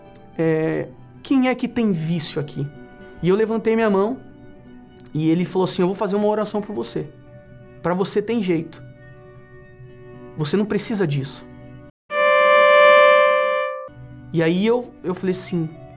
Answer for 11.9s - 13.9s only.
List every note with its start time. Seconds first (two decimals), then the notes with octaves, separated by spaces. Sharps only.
12.13 C5 D5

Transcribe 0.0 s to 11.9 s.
é, quem é que tem vício aqui? E eu levantei minha mão e ele falou assim: Eu vou fazer uma oração por você. Para você tem jeito. Você não precisa disso.